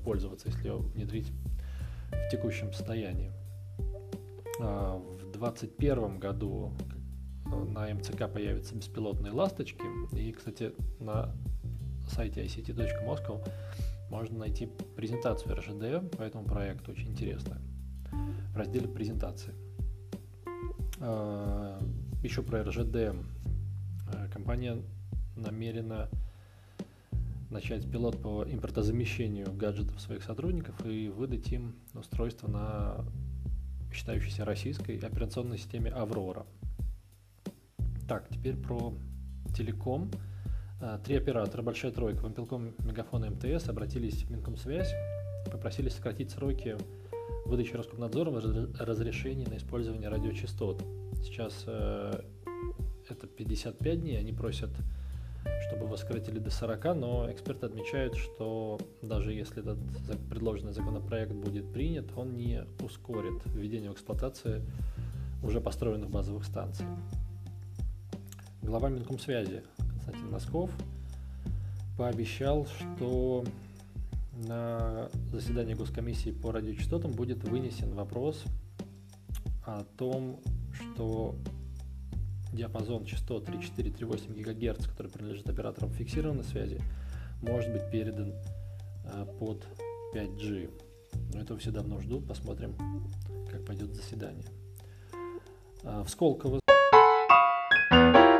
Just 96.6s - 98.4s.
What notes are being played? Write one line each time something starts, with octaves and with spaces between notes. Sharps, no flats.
C#5
A4 F#5 G#5 B5 C6
F5 B5 C#6 D#6 E7
G#6 D#7
E2 B3 F7
E4 F4 G4 A#4 C#5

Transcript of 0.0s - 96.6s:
пользоваться, если ее внедрить в текущем состоянии. А, в 2021 году э, на МЦК появятся беспилотные ласточки. И, кстати, на сайте ict.moscow можно найти презентацию РЖД по этому проекту, очень интересная, в разделе презентации. А, еще про РЖД. Э, компания намерена начать пилот по импортозамещению гаджетов своих сотрудников и выдать им устройство на считающейся российской операционной системе «Аврора». Так, теперь про телеком. А, три оператора, большая тройка, Вампелком, Мегафон и МТС обратились в Минкомсвязь, попросили сократить сроки выдачи Роскомнадзором разрешений на использование радиочастот. Сейчас э, это 55 дней, они просят чтобы его сократили до 40, но эксперты отмечают, что даже если этот предложенный законопроект будет принят, он не ускорит введение в эксплуатации уже построенных базовых станций. Глава Минкомсвязи Константин Носков пообещал, что на заседании Госкомиссии по радиочастотам будет вынесен вопрос о том, что диапазон частот 3,4-3,8 ГГц, который принадлежит операторам фиксированной связи, может быть передан э, под 5G. Но этого все давно ждут, посмотрим, как пойдет заседание. Э, в Сколково